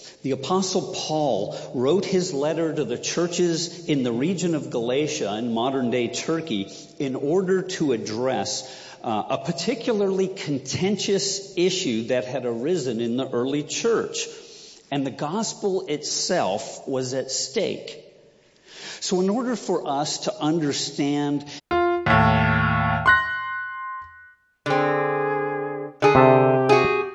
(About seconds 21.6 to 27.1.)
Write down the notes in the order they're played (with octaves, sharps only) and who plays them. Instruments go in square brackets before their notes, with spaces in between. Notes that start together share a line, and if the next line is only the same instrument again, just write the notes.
[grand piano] F4
D#2 A2
C6 F#6 A#6
[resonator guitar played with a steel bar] D3 C4 [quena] G#4
[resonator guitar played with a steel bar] D3 G#4 [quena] A5
[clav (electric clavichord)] C3 E5 A5 [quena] G4
[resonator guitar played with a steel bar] F#4 G#4